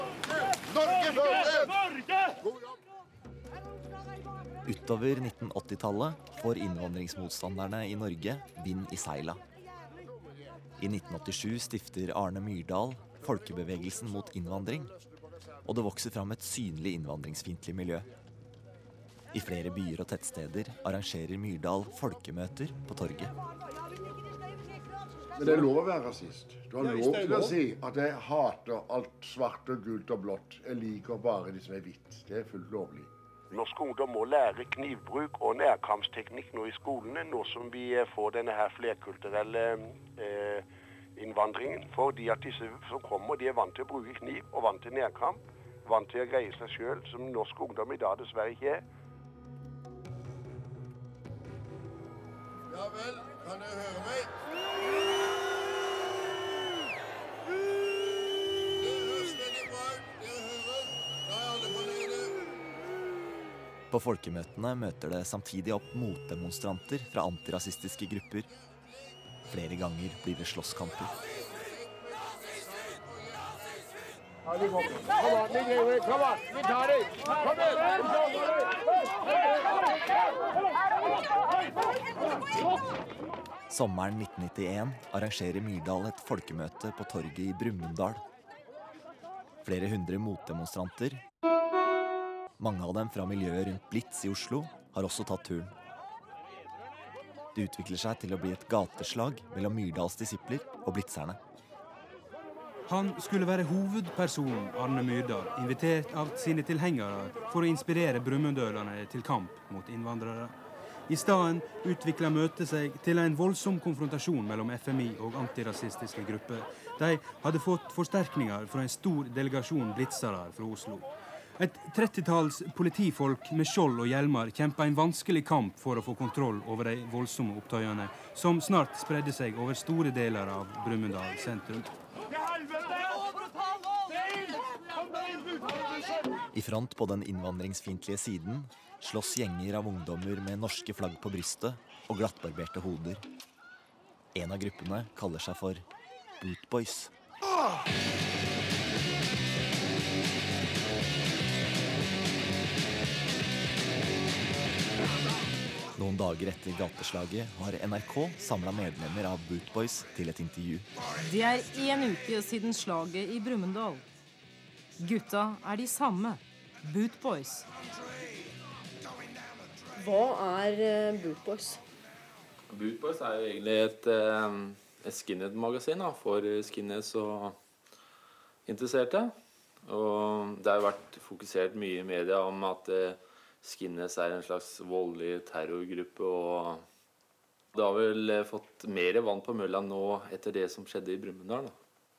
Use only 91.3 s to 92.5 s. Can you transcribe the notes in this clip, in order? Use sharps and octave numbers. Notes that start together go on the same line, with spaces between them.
E4
F#4